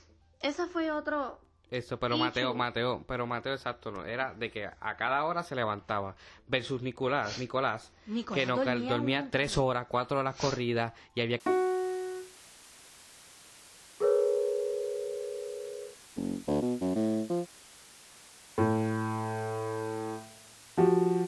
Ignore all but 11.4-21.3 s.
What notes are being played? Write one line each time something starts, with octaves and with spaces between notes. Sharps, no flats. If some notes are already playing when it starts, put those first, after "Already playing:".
F#4
G#4 A#4 B4 C#5
F#1
D2
B2
F#2
A2
F3
A2
F3 F#4 G4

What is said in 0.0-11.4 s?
eso fue otro. Eso, pero. Mateo, Mateo, pero Mateo, exacto, no, era de que a cada hora se levantaba. Versus Nicolás, Nicolás, Nicolás que no, dormía dormía, tres horas, cuatro horas corridas, y había